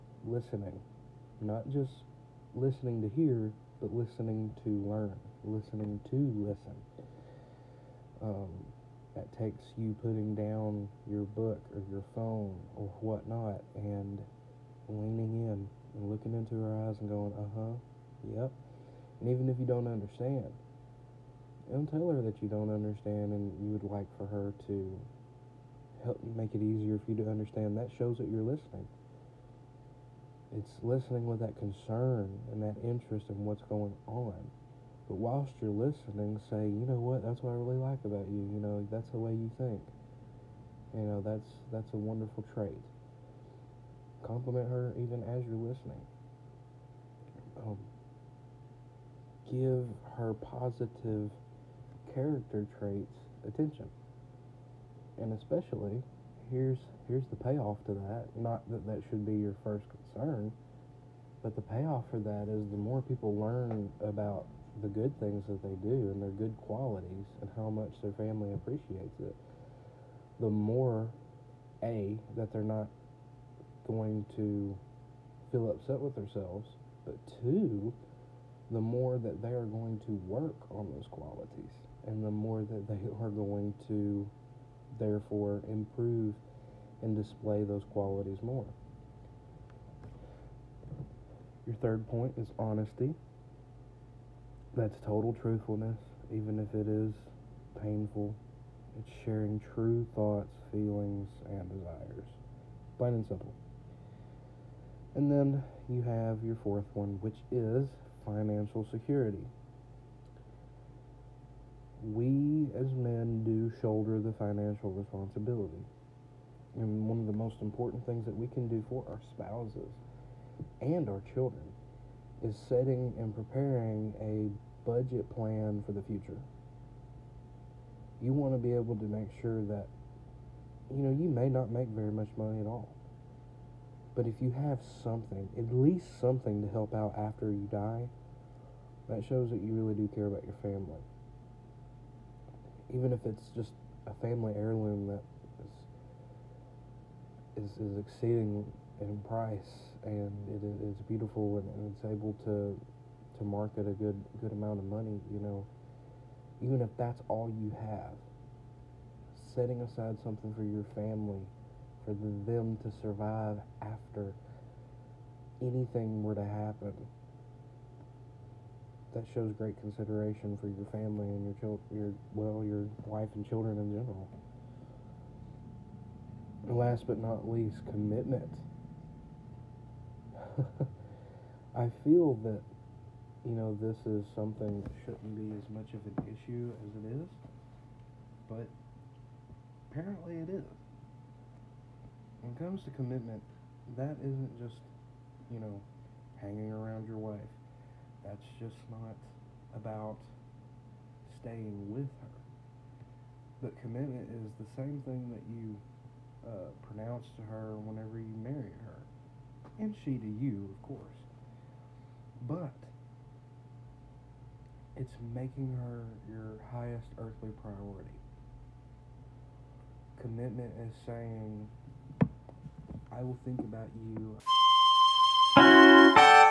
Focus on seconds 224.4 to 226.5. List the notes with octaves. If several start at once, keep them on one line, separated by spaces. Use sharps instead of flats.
C6
C#4 E4 F#4
A4 D5 F#5 G5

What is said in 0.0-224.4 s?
listening, not just listening to hear, but listening to learn, listening to listen. Um, that takes you putting down your book or your phone or whatnot and leaning in and looking into her eyes and going, uh huh, yep. And even if you don't understand, don't tell her that you don't understand and you would like for her to help make it easier for you to understand. That shows that you're listening. It's listening with that concern and that interest in what's going on. But whilst you're listening, say, you know what, that's what I really like about you. You know, that's the way you think. You know, that's that's a wonderful trait. Compliment her even as you're listening. Um, give her positive character traits attention. And especially, here's here's the payoff to that. Not that that should be your first concern, but the payoff for that is the more people learn about the good things that they do and their good qualities and how much their family appreciates it, the more a that they're not going to feel upset with themselves, but two, the more that they are going to work on those qualities and the more that they are going to therefore improve and display those qualities more. Your third point is honesty. That's total truthfulness, even if it is painful. It's sharing true thoughts, feelings, and desires. Plain and simple. And then you have your fourth one, which is financial security we as men do shoulder the financial responsibility. And one of the most important things that we can do for our spouses and our children is setting and preparing a budget plan for the future. You want to be able to make sure that, you know, you may not make very much money at all. But if you have something, at least something to help out after you die, that shows that you really do care about your family even if it's just a family heirloom that is is, is exceeding in price and it is beautiful and, and it's able to to market a good good amount of money, you know, even if that's all you have, setting aside something for your family, for them to survive after anything were to happen that shows great consideration for your family and your children, your well, your wife and children in general. Last but not least, commitment. I feel that you know this is something that shouldn't be as much of an issue as it is, but apparently it is. When it comes to commitment, that isn't just you know hanging around your wife that's just not about staying with her. But commitment is the same thing that you uh, pronounce to her whenever you marry her. And she to you, of course. But it's making her your highest earthly priority. Commitment is saying, I will think about you.